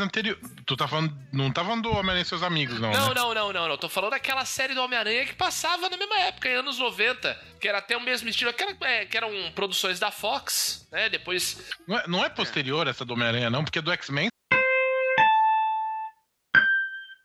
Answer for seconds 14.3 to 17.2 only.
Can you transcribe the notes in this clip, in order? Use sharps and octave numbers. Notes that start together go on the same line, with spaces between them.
C5
A5
G6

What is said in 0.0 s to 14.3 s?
anterior. Tu tá falando. Não tá falando do Homem-Aranha e seus amigos, não. Não, né? não, não, não, não. Tô falando daquela série do Homem-Aranha que passava na mesma época, em anos 90. Que era até o mesmo estilo. Que, era, é, que eram produções da Fox, né? Depois. Não é, não é posterior essa do Homem-Aranha, não, porque do X-Men X-Men,